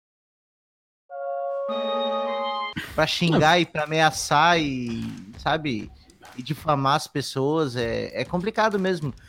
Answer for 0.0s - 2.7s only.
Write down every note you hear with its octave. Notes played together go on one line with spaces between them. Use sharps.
C#5 F5
A3 A#3 G#4 D#5 D#6
C6